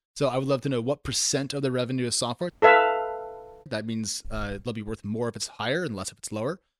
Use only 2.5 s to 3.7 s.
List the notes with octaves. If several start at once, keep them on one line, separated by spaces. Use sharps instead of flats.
A4 B4 E5 F5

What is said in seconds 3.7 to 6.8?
That means uh, they'll be worth more if it's higher and less if it's lower